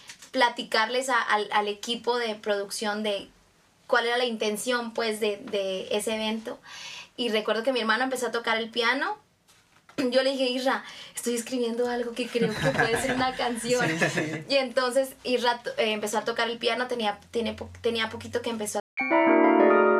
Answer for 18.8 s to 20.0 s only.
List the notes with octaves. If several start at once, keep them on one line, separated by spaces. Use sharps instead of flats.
C4 G5 C#7 D7
E4 D5 E5 A#5 B5
A#3 D4 E4 F#4 A#4
A4 F5 A#5 B5
A3 F#4 G#4 D5 D#5
A#5 D#6 F6 D7